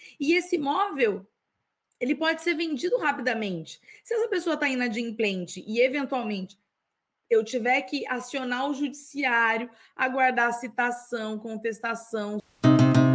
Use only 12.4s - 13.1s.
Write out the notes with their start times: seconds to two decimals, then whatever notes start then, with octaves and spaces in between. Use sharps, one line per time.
12.64 C3 D#4
12.79 C3
12.94 C3 D#4